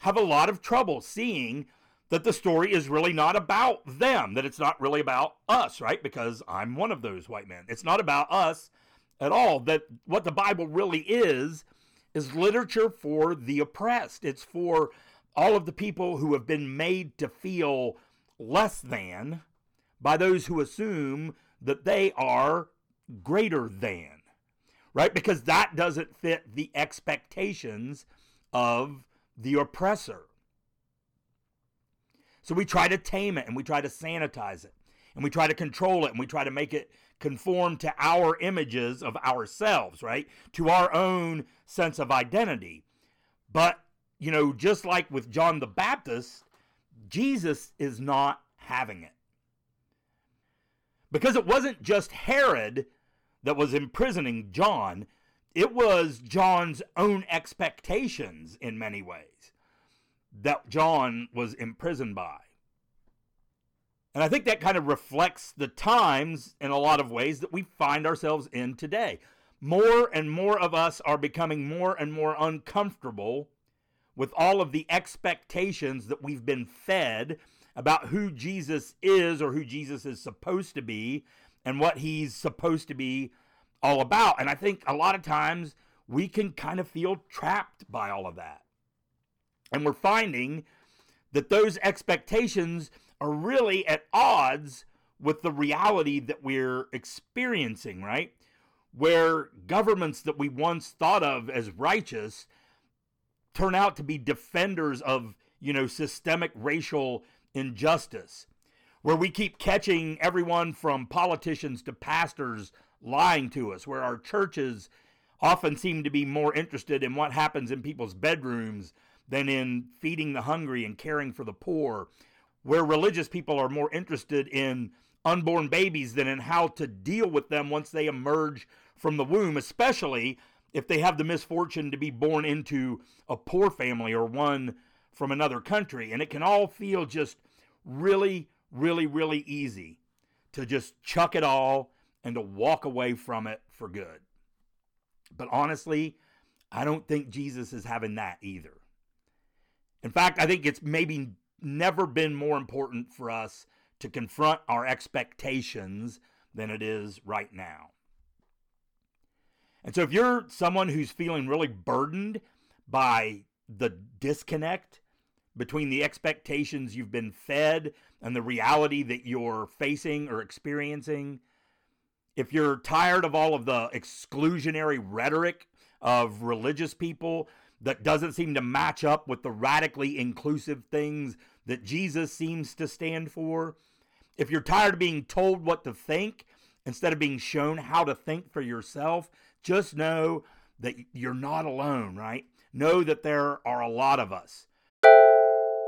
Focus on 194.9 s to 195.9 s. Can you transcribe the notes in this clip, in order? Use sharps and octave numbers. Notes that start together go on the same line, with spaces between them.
A4 C5 E5 G5 F#6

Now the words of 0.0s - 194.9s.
have a lot of trouble seeing that the story is really not about them, that it's not really about us, right? Because I'm one of those white men. It's not about us at all. That what the Bible really is, is literature for the oppressed. It's for all of the people who have been made to feel less than by those who assume that they are greater than, right? Because that doesn't fit the expectations of the oppressor. So we try to tame it and we try to sanitize it and we try to control it and we try to make it conform to our images of ourselves, right? To our own sense of identity. But, you know, just like with John the Baptist, Jesus is not having it. Because it wasn't just Herod that was imprisoning John, it was John's own expectations in many ways that John was imprisoned by. And I think that kind of reflects the times in a lot of ways that we find ourselves in today. More and more of us are becoming more and more uncomfortable with all of the expectations that we've been fed about who Jesus is or who Jesus is supposed to be and what he's supposed to be all about. And I think a lot of times we can kind of feel trapped by all of that. And we're finding that those expectations are really at odds with the reality that we're experiencing, right? Where governments that we once thought of as righteous turn out to be defenders of, you know, systemic racial injustice. Where we keep catching everyone from politicians to pastors lying to us, where our churches often seem to be more interested in what happens in people's bedrooms than in feeding the hungry and caring for the poor, where religious people are more interested in unborn babies than in how to deal with them once they emerge from the womb, especially if they have the misfortune to be born into a poor family or one from another country. And it can all feel just really, really, really easy to just chuck it all and to walk away from it for good. But honestly, I don't think Jesus is having that either. In fact, I think it's maybe never been more important for us to confront our expectations than it is right now. And so, if you're someone who's feeling really burdened by the disconnect between the expectations you've been fed and the reality that you're facing or experiencing, if you're tired of all of the exclusionary rhetoric of religious people that doesn't seem to match up with the radically inclusive things that Jesus seems to stand for, if you're tired of being told what to think instead of being shown how to think for yourself, just know that you're not alone, right? Know that there are a lot of us